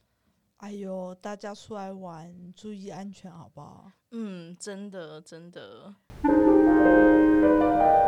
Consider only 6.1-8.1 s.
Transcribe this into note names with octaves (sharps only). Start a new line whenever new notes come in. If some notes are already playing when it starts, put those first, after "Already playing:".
D4
D#4 G#4 C5
G4
F4 G#4
D5
G#4 C5
B4 D5
D5 F5
D#5 G5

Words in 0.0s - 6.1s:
哎呦，大家出来玩注意安全好不好？嗯，真的真的，